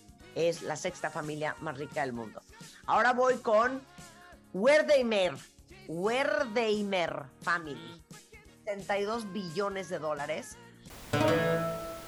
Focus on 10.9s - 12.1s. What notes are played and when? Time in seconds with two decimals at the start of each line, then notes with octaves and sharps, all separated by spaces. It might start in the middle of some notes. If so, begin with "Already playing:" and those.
11.13 D3
11.21 D#4
11.28 E3